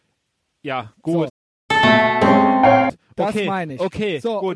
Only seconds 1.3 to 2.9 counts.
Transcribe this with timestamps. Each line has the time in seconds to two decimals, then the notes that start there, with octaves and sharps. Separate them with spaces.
1.70 A4
1.83 B2 A3 E5
2.21 G#3 C4 C#4
2.63 C#5 F5 G5